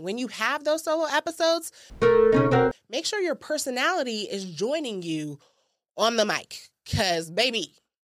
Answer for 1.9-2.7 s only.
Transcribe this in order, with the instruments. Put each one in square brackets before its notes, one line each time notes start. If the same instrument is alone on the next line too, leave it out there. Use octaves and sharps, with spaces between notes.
[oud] A3 A#4
C#3 C#4 D#4
C4 F#4 A#4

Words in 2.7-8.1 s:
make sure your personality is joining you on the mic Cause baby,